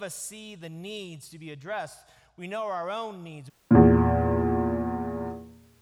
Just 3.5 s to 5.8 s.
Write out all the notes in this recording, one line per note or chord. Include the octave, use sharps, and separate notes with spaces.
E2 A#2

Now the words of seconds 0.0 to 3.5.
us see the needs to be addressed we know our own needs.